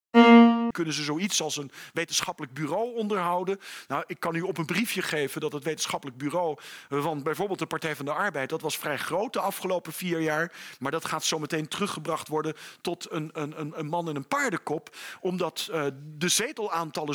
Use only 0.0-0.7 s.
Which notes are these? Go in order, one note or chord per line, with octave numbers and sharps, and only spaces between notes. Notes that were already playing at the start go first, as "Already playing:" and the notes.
A#3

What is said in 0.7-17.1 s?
kunnen ze zoiets als een wetenschappelijk bureau onderhouden nou, ik kan u op een briefje geven dat het wetenschappelijk bureau van bijvoorbeeld de Partij van de Arbeid, dat was vrij groot de afgelopen vier jaar, maar dat gaat zo meteen teruggebracht worden tot een, een, een man en een paardenkop, omdat uh, de zetelaantallen